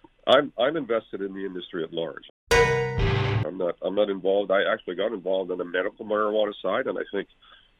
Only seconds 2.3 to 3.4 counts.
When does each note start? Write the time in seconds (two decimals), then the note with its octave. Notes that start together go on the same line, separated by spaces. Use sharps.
2.51 C3 G3 A#4 B4 F#5 A#5
2.98 D1 G#2 C3 G3